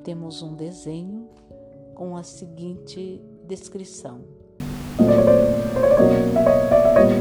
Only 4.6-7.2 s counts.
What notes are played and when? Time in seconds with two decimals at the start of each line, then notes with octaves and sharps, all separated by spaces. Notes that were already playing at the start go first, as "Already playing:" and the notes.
Already playing: D3 G3 B3
4.99 A#2 F#3 A3 C4 D#5
5.08 D5
5.18 C#5
5.27 C5 D5
5.76 C5
5.83 C#5
5.90 D5
5.97 B2 F#3 A#3 C#4 C#5 D#5
6.36 E5
6.46 C#5 D#5
6.71 D5 E5
6.85 E5
6.96 A#2 G3 B3 C#5 D#5